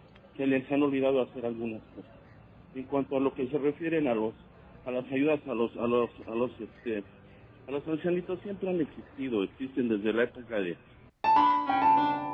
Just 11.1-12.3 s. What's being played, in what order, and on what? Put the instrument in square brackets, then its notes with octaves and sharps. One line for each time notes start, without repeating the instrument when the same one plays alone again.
[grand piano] A5
[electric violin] D4 [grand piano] B5
[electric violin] C#4 [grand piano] G5
[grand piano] A5
[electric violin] D4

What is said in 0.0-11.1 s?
se les han olvidado hacer algunas cosas. En cuanto a lo que se refieren a los a las ayudas a los a los a los este a los ancianitos siempre han existido, existen desde la época de